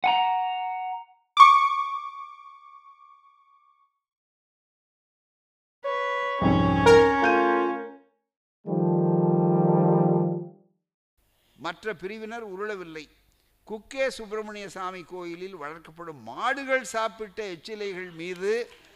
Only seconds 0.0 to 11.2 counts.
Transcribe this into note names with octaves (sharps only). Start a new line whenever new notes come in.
F#5 G#5 A#5
C#6 D6
B4 C#5
C2 F2 G#2 C#4
A#4
A3 F4 G6 D#7
D#3 F3 G3 A3